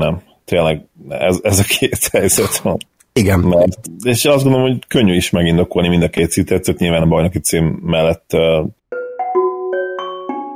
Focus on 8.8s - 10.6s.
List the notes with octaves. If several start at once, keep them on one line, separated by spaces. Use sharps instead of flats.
B4
F#5
F#4
C#5
C#6
D4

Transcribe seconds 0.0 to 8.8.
nem. Tényleg ez, ez a két helyzet van. Igen. Mert, és azt gondolom, hogy könnyű is megindokolni mind a két szituációt, nyilván a bajnoki cím mellett uh,